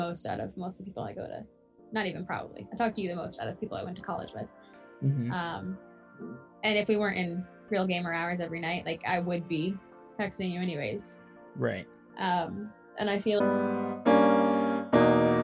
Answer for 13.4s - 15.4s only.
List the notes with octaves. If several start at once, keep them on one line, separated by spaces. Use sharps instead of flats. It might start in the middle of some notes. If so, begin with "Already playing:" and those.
Already playing: G#2 G3 B3
G2 G3 A#3 C#4
E2 B2 A#3 D#4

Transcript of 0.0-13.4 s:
most out of most of the people I go to. Not even probably. I talk to you the most out of people I went to college with. hmm Um, and if we weren't in real gamer hours every night, like I would be texting you anyways. Right. Um, and I feel